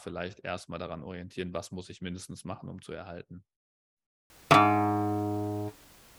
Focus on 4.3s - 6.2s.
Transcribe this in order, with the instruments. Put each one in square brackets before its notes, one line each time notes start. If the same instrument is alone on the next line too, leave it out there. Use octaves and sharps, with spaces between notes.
[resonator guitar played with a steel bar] F2 G#2